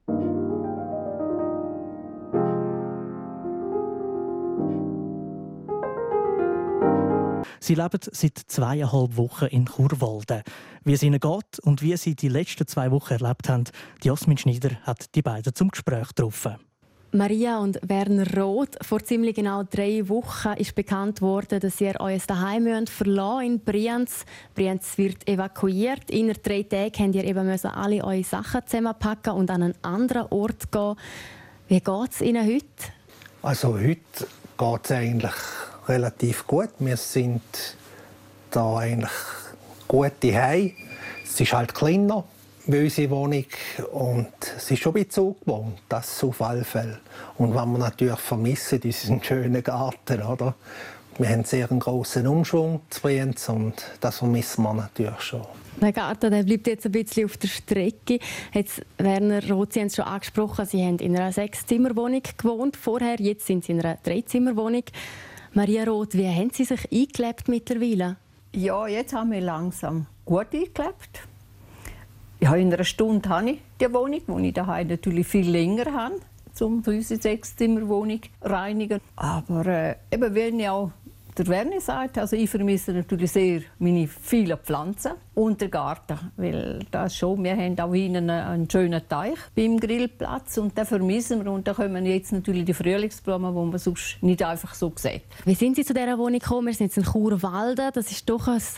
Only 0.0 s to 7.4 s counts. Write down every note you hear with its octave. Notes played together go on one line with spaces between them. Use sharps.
G2 D#3 A#3 D#4
F4
G4
G#4
G5
F5
D#5
D5
D#4
F4
D#4
C3 F3 G#3 C4
F4
G4
G#4
G4
F4
F4
F4
G2 D#3 G3 C4 G4
G#4
C5
A#4
G#4
G4
F4
F4
G4
G2 D#3 G3 C4 A#4
G#4